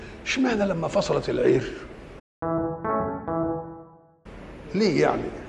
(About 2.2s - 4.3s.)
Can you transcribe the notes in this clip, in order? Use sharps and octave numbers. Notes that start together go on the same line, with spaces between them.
E3
A3 C#4
E3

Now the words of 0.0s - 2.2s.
إشمعنى لما فصلت العير؟